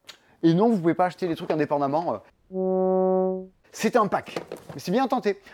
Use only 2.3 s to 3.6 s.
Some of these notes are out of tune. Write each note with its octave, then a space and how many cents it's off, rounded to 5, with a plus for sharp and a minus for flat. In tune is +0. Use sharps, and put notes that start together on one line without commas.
F#3 +15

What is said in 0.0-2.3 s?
Et non, vous pouvez pas acheter les trucs indépendamment.